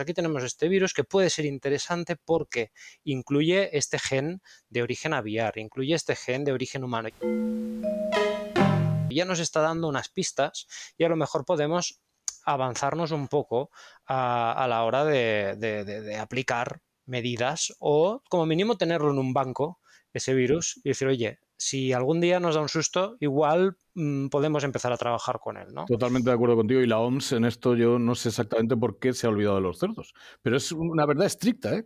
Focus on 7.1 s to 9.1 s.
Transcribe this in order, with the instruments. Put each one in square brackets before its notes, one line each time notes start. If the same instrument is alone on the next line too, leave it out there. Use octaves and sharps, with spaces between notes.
[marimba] A3 F4 B4
G3 D#5
[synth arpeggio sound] G#4 D#5 E5 [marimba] B5
[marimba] A2 D#3 [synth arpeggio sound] G3 C4 F4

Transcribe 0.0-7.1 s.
aquí tenemos este virus que puede ser interesante porque incluye este gen de origen aviar, incluye este gen de origen humano.